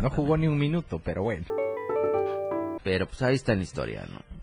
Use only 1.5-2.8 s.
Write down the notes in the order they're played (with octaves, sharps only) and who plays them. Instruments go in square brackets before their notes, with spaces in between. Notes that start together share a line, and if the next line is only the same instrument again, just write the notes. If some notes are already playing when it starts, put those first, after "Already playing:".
Already playing: [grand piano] G4 A4
[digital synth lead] C#5
B4
[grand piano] A4
[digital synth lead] D5
[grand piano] A4
[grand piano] G4 [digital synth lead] D5
[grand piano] E4